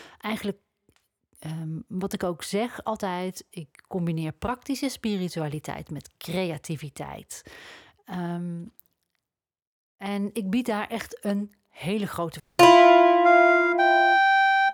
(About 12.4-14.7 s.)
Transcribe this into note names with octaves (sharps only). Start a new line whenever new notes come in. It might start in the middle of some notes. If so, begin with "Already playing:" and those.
E4 F4
F5
G5